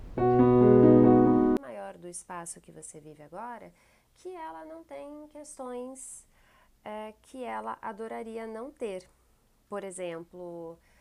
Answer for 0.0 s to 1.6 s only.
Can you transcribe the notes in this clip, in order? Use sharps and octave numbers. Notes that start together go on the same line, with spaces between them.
B2 F#4
B3
G#3
D#4
F#4
B3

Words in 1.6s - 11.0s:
maior do espaço que você vive agora, que ela não tem questões é, que ela adoraria não ter. Por exemplo,